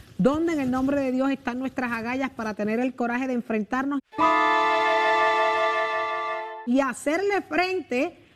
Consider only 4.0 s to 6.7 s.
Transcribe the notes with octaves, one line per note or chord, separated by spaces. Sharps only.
D#4 F4 A4 E5 B5 D6 D#6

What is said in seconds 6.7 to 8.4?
y hacerle frente